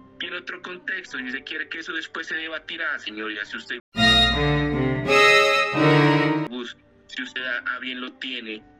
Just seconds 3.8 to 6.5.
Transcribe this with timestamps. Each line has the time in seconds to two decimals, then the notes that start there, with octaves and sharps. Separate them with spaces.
3.97 B1 A2 F5 D#6 F6 A#6
4.32 D3
4.73 C3
5.07 G#4 C#5 D#5 D#6 E6
5.74 D3 D#3 D#4 E4 F#4 A#4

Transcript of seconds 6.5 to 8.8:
busca, si usted a bien lo tiene